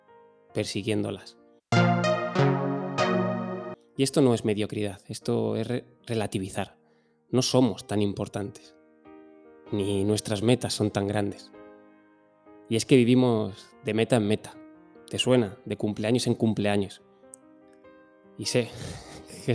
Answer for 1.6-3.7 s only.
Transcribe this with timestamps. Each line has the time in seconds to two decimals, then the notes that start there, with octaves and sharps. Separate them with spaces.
1.72 A#2 F3 F5
2.04 D#5
2.35 C#3 F#3
2.98 A#2 F#3 D#5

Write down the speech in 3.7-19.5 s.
Y esto no es mediocridad, esto es relativizar no somos tan importantes, ni nuestras metas son tan grandes. Y es que vivimos de meta en meta, ¿te suena? De cumpleaños en cumpleaños. Y sé que